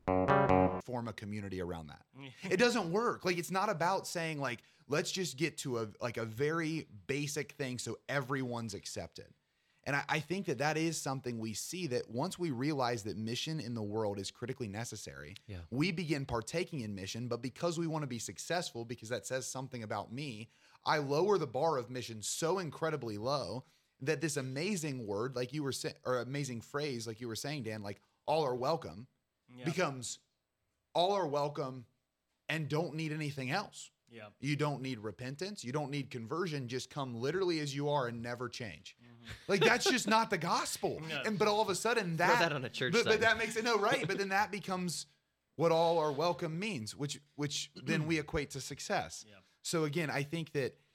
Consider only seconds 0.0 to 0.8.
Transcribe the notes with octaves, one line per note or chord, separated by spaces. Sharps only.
F#2
C#3 G3
F#2